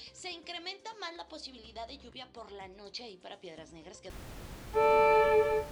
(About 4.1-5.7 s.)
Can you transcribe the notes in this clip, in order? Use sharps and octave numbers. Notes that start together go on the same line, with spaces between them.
A4 D5